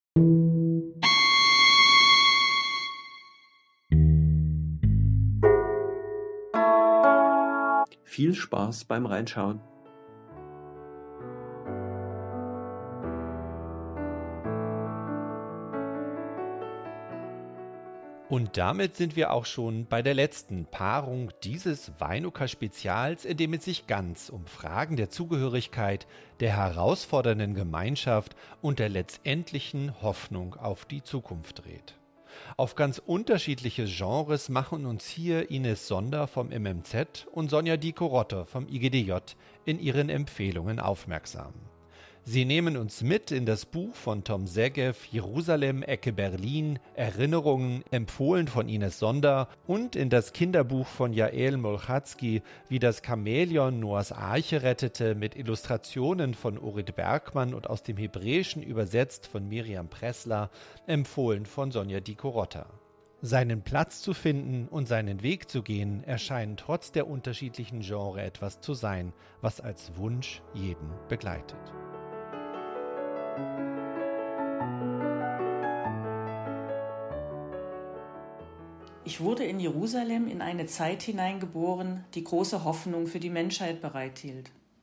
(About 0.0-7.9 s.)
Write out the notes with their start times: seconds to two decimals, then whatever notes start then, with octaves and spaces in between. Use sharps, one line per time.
0.16 E3
1.03 C#6 C7
3.92 D#2
4.83 G#1
5.43 F4 G4 G#4 C5 E5 F#5
6.54 A3 E4
7.03 C#4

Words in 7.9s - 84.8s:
Viel Spaß beim Reinschauen. Und damit sind wir auch schon bei der letzten Paarung dieses Weinuka-Spezials, in dem es sich ganz um Fragen der Zugehörigkeit, der herausfordernden Gemeinschaft und der letztendlichen Hoffnung auf die Zukunft dreht. Auf ganz unterschiedliche Genres machen uns hier Ines Sonder vom MMZ und Sonja Dikorotte vom IGDJ in ihren Empfehlungen aufmerksam. Sie nehmen uns mit in das Buch von Tom Segev, Jerusalem, Ecke Berlin, Erinnerungen, empfohlen von Ines Sonder und in das Kinderbuch von Jael Molchatzki, wie das Chamäleon Noahs Arche rettete, mit Illustrationen von Orit Bergmann und aus dem Hebräischen übersetzt von Miriam Pressler, empfohlen von Sonja Dikorotta. Seinen Platz zu finden und seinen Weg zu gehen, erscheint trotz der unterschiedlichen Genre etwas zu sein, was als Wunsch jeden begleitet. Ich wurde in Jerusalem in eine Zeit hineingeboren, die große Hoffnung für die Menschheit bereithielt.